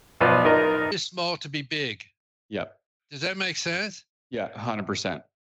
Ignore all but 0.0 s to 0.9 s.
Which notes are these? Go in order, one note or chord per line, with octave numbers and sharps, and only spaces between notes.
B1 B2 F3 B3 D5
D#4 A#4 D#5 A#5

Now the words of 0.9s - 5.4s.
too small to be big. Yep. Does that make sense? Yeah, hundred percent.